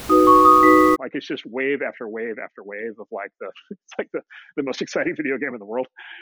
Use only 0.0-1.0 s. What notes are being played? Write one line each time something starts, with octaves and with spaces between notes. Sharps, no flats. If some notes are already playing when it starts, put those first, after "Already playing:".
D#4 F#4 B4 D#6
C#6
D#6
D#4 F#4 B4 B6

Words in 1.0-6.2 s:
Like it's just wave after wave after wave of like the it's like the, the most exciting video game in the world.